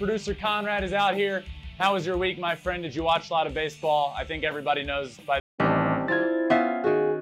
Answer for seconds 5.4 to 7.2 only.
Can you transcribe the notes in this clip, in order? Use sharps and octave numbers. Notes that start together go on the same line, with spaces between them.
A1 D#3 G3 C4 D4
C4 E4 F4 G#6 A6
B3 C#4 F4 E5 F5
D#3 F#4 G#4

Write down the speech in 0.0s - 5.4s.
Producer Conrad is out here. How was your week, my friend? Did you watch a lot of baseball? I think everybody knows by